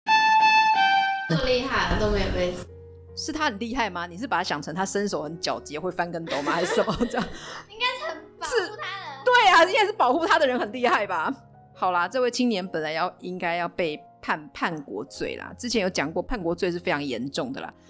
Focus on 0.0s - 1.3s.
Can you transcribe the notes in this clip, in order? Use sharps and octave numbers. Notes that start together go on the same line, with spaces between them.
A5
A5
G5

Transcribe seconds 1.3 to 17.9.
那么厉害都没有被，是他很厉害吗？你是把他想成他身手很矫捷，会翻跟斗吗？还是什么这样？应该是很保护他的。对啊，应该是保护他的人很厉害吧？好啦，这位青年本来要应该要被。判叛国罪啦，之前有讲过，叛国罪是非常严重的啦。